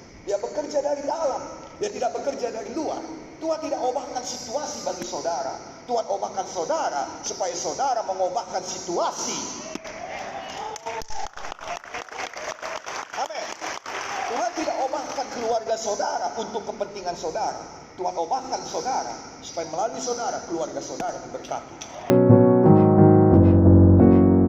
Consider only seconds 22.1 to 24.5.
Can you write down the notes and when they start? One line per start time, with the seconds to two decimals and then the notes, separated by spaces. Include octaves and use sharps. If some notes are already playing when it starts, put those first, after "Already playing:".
Already playing: B2 F#3 C#4
22.29 B2 F#3 C#4
22.64 G#2 D#3 F#3
22.98 G#2 D#3 F#3
23.31 F#1 F#2 E3
23.65 F#1 F#2 E3
23.99 F#2 E3 A#3 C#4 F#4